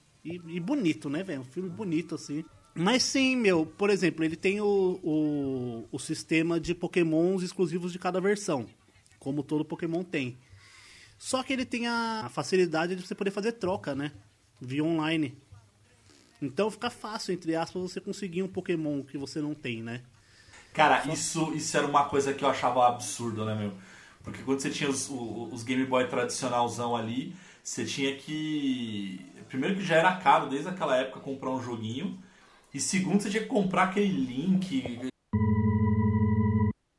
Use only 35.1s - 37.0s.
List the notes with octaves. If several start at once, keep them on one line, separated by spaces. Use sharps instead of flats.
F#2 A2 G#3 A3 B5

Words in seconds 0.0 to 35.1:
E, e bonito, né, velho? Um filme bonito, assim. Mas sim, meu, por exemplo, ele tem o, o, o sistema de pokémons exclusivos de cada versão. Como todo Pokémon tem. Só que ele tem a, a facilidade de você poder fazer troca, né? Via online. Então fica fácil, entre aspas, você conseguir um Pokémon que você não tem, né? Cara, isso, isso era uma coisa que eu achava absurdo, né, meu? Porque quando você tinha os, os Game Boy tradicionalzão ali, você tinha que. Primeiro que já era caro desde aquela época comprar um joguinho. E segundo, você tinha que comprar aquele link.